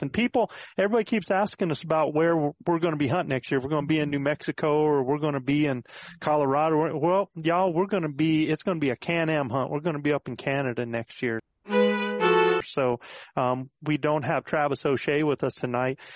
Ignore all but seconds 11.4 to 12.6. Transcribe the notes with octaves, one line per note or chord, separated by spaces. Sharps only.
G#3 B4
F3 F#4 A4